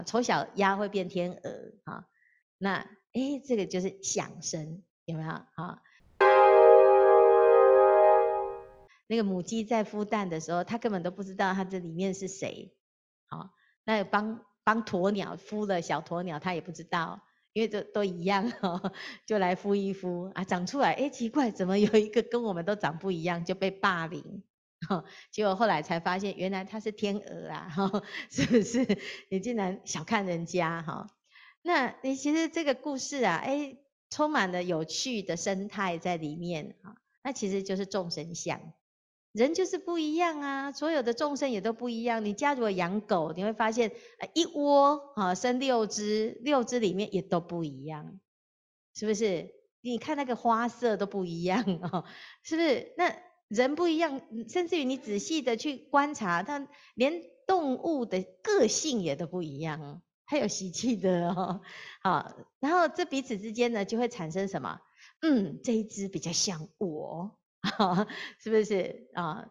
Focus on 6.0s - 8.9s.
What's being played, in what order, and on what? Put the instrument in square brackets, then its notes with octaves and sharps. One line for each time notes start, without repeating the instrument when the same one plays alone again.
[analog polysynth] G4 A#4 C5 D#5 G#5